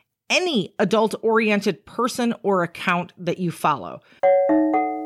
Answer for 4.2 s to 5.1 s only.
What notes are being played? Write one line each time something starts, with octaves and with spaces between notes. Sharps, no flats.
C#5 F#5
D#4 E5
A4 F#5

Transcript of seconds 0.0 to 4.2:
any adult oriented person or account that you follow.